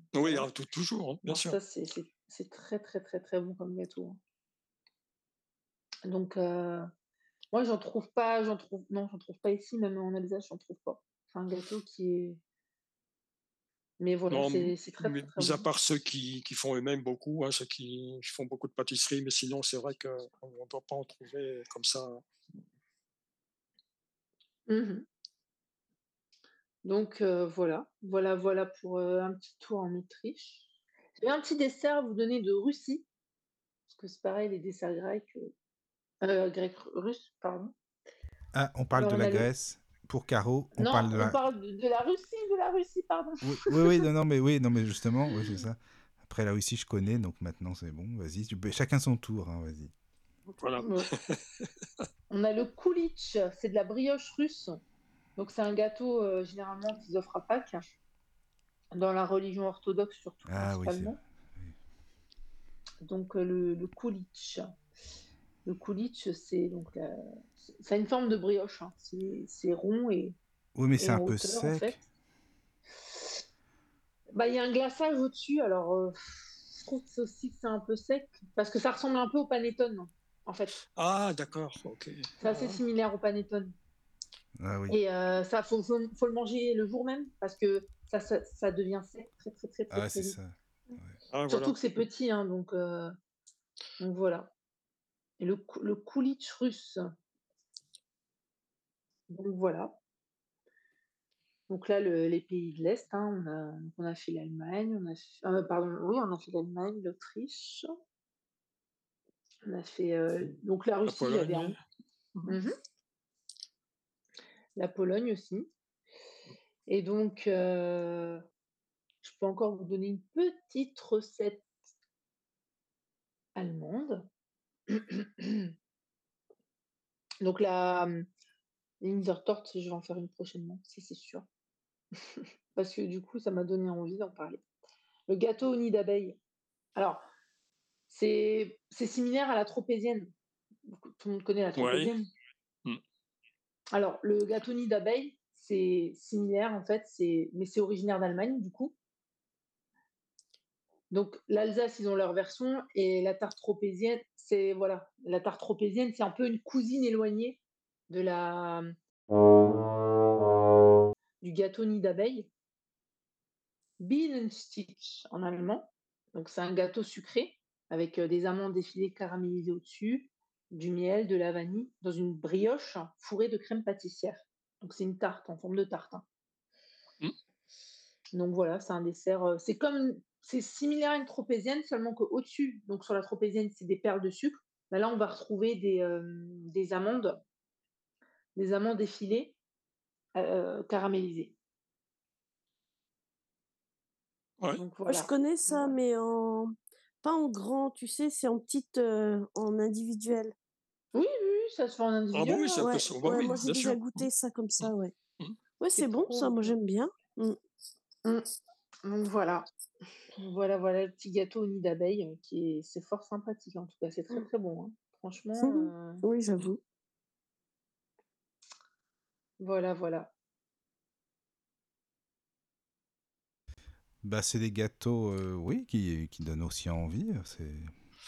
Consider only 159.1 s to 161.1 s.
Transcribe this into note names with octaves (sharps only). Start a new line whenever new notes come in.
G#2
A2
G#2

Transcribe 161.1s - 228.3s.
du gâteau nid d'abeille. Bienenstich en allemand. Donc c'est un gâteau sucré avec euh, des amandes effilées caramélisées au-dessus, du miel, de la vanille, dans une brioche fourrée de crème pâtissière. Donc c'est une tarte en forme de tarte. hein. Mm. Donc voilà, c'est un dessert. euh, C'est comme, c'est similaire à une tropézienne, seulement qu'au-dessus, donc sur la tropézienne, c'est des perles de sucre. Bah là, on va retrouver des, euh, des amandes, des amandes effilées, euh, caramélisées. Ouais. Donc Moi, voilà. je connais ça, mais en pas en grand, tu sais, c'est en petite, euh, en individuel. Oui, oui, ça se fait en Ah individuel. bon, oui, ça hein. peut Ouais, se... bah ouais, oui, moi j'ai déjà sûr. goûté ça comme ça, ouais. Mhm. Ouais, C'est c'est bon trop ça, moi j'aime bien. Mm. Mm. Donc voilà. Voilà, voilà le petit gâteau au nid d'abeille euh, qui est, c'est fort sympathique en tout cas, c'est très très bon. hein. Franchement, euh, Oui, j'avoue. voilà, voilà. Bah, c'est des gâteaux, euh, oui, qui, qui donnent aussi envie. C'est...